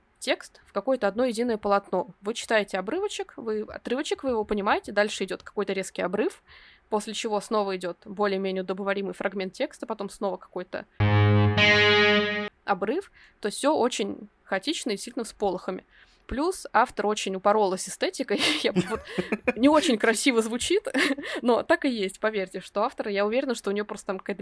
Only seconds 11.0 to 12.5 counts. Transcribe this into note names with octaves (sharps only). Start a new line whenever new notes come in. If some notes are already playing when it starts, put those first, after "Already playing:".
Already playing: G#2
G#3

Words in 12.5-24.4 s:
обрыв. То есть все очень хаотично и действительно с полохами. Плюс автор очень упоролась эстетикой. я, вот, не очень красиво звучит, но так и есть, поверьте, что автор, я уверена, что у нее просто там какая-то